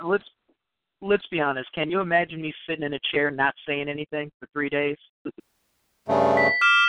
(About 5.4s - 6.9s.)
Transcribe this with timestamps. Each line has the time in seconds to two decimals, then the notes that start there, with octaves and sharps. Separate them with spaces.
6.08 G2 C#3 A3
6.37 B6
6.61 D6 F6 E7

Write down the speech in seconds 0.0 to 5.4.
let's let's be honest. Can you imagine me sitting in a chair not saying anything for three days?